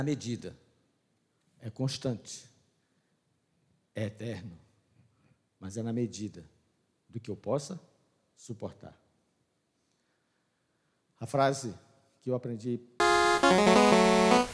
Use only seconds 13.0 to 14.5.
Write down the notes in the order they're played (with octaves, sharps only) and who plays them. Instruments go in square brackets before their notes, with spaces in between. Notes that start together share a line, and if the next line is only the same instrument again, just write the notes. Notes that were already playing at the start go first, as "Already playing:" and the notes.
Already playing: [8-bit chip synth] F4 G#4
C#4 F4
F#3
G#3
F#3 A3
G#3 B3
F#3 A3
B3